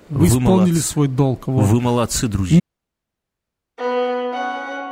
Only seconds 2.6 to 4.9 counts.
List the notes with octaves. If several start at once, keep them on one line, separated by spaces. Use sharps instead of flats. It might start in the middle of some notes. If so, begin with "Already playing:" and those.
B3
C#4 F#5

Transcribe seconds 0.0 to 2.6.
Вы, Вы исполнили молодцы. свой долг. Вот. Вы молодцы, друзья.